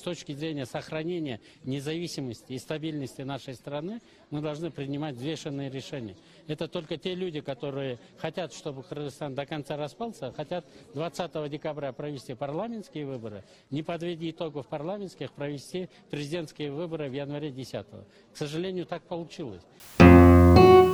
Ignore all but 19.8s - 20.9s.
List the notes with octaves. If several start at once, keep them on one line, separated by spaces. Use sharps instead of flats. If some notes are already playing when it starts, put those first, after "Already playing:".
F2
F#4